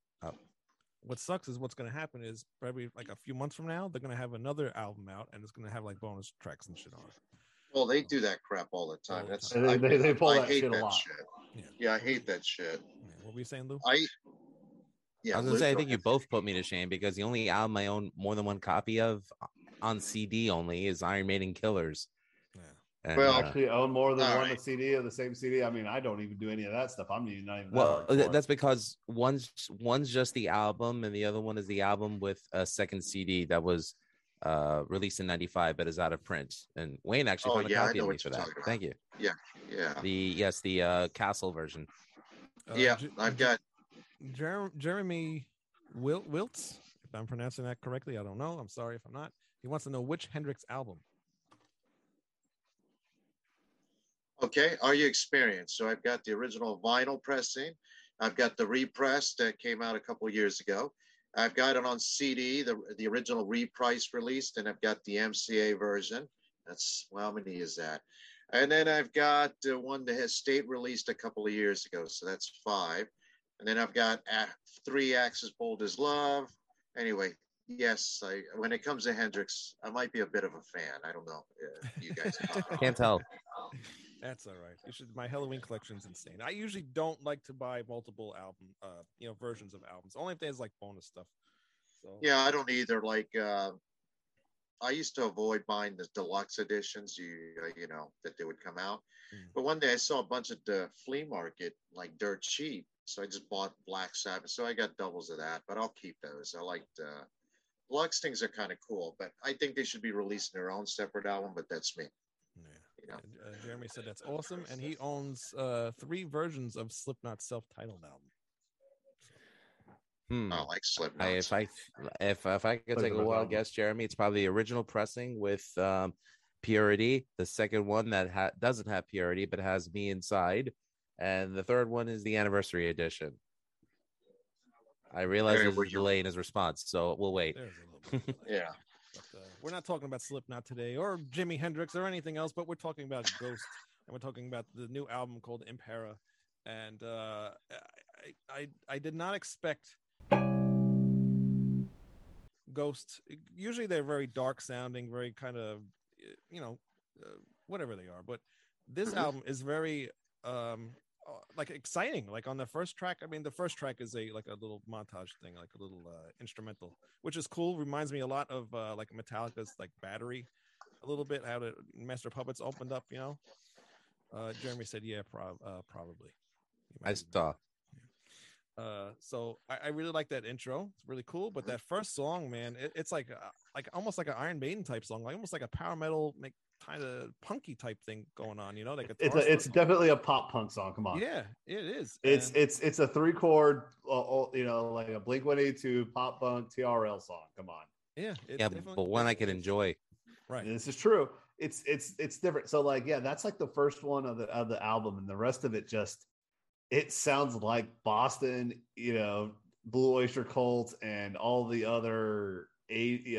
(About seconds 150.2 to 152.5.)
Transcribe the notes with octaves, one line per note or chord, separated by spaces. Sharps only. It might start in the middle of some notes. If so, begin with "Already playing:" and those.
C2 C#5 D5 G#5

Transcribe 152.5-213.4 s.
Ghost. Usually they're very dark sounding, very kind of, you know, uh, whatever they are. But this Mhm. album is very um like exciting like on the first track i mean the first track is a like a little montage thing like a little uh instrumental which is cool reminds me a lot of uh like metallica's like battery a little bit how the master puppets opened up you know? Uh jeremy said yeah prob- uh, probably. I saw. uh so I, I really like that intro it's really cool but that first song man it, it's like uh, like almost like an iron maiden type song like almost like a power metal like kind of punky type thing going on you know like it's a, it's definitely a pop punk song. Come on. yeah it is It's And- it's it's a three chord, uh, uh, you know, like a Blink One Eighty Two pop punk TRL song. Come on, yeah it Yeah, but one I could enjoy. right this is true. It's it's it's different. So like, yeah, that's like the first one of the of the album, and the rest of it just it sounds like Boston, you know, Blue Oyster Cult, and all the other eight, you